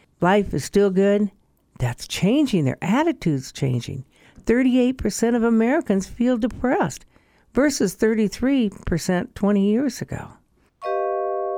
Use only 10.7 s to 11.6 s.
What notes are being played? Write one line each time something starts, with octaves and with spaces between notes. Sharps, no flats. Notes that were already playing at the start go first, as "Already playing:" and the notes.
G4 B4 D#5 F5 C#6